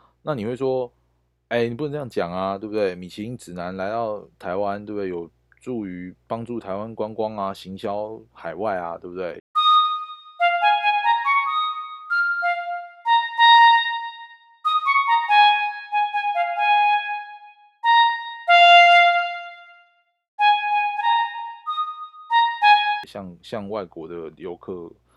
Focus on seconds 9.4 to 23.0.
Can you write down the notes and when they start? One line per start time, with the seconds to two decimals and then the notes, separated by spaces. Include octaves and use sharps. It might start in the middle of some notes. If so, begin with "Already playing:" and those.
9.56 D#6
10.40 F5
10.62 G#5
10.82 G#5
11.04 A#5
11.25 C#6
11.46 D#6
12.10 F6
12.42 F5
13.06 A#5
13.38 A#5
14.65 D#6
14.86 C#6
15.07 A#5
15.29 G#5
15.92 G#5
16.13 G#5
16.35 F5
16.56 G#5
17.84 A#5
18.48 F5
20.39 G#5
20.70 G#5
20.97 G#5
21.02 A#5
21.67 D#6
22.30 A#5
22.62 G#5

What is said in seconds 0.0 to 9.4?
那你会说？哎，你不能这样讲啊，对不对？米其林指南来到台湾，对不对？有助于帮助台湾观光啊，行销海外啊，对不对？